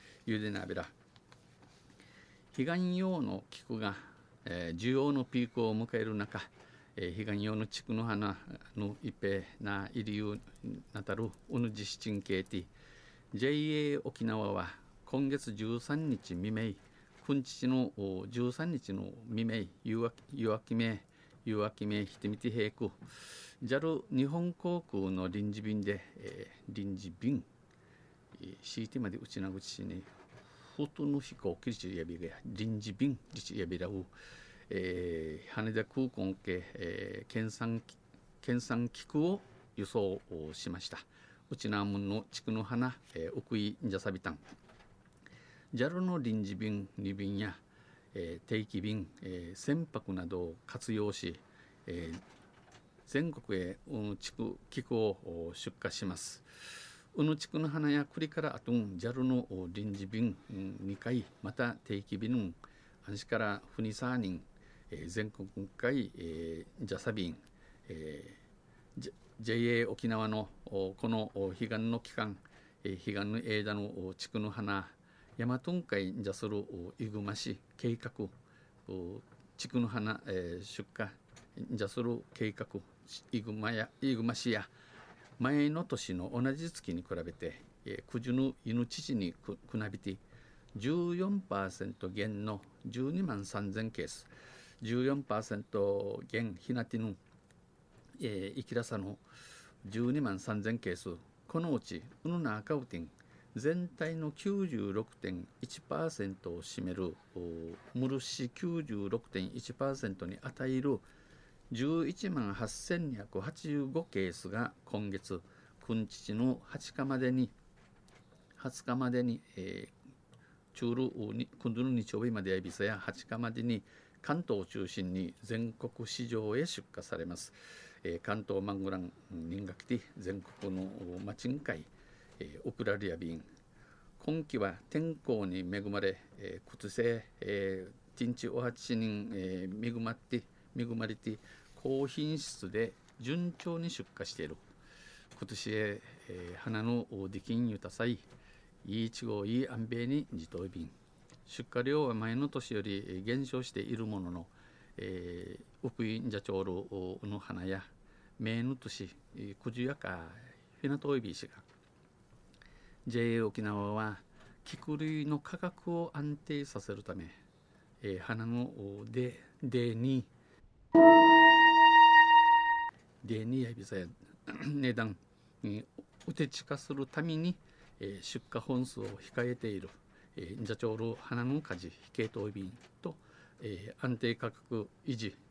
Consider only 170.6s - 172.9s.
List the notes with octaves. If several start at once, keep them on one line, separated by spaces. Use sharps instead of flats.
E4 A#5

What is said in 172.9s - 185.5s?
でにやびさや値段にうてちかするために、えー、出荷本数を控えている、えー、ジャチョール花の果樹非系統便と、えー、安定価格維持